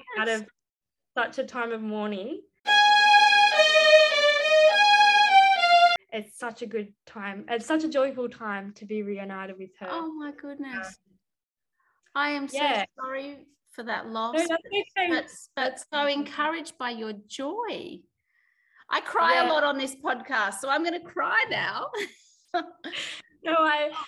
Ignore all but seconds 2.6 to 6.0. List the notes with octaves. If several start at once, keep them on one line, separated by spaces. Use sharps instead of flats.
G#5
D#5
D5
D#5
G#5
G5
F5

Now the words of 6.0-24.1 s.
It's such a good time. It's such a joyful time to be reunited with her. Oh my goodness. Um, I am so Yeah. sorry for that loss. no, okay. but, but so encouraged by your joy. I cry a lot on this podcast, so I'm going to cry now. No, I